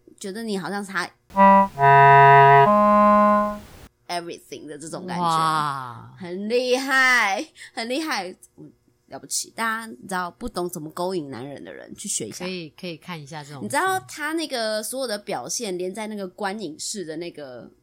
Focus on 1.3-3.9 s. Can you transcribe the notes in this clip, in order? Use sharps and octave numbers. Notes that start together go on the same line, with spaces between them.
G3
C#3
G#3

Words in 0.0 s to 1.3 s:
觉得你好像是他